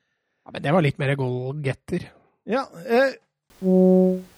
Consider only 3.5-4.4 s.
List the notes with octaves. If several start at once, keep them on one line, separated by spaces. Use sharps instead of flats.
F#3